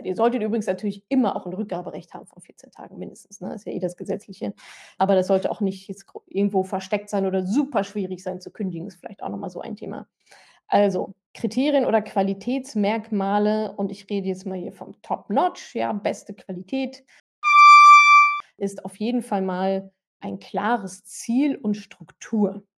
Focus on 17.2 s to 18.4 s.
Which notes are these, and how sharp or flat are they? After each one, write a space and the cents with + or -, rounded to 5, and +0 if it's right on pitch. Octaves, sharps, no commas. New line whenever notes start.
D6 -5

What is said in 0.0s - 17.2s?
Ihr solltet übrigens natürlich immer auch ein Rückgaberecht haben von 14 Tagen mindestens. Ne? Das ist ja eh das Gesetzliche. Aber das sollte auch nicht jetzt irgendwo versteckt sein oder super schwierig sein zu kündigen, ist vielleicht auch nochmal so ein Thema. Also, Kriterien oder Qualitätsmerkmale, und ich rede jetzt mal hier vom Top-Notch, ja, beste Qualität,